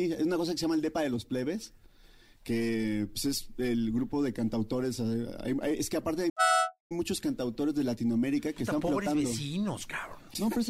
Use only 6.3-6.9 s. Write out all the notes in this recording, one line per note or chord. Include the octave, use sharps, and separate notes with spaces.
E5 F#5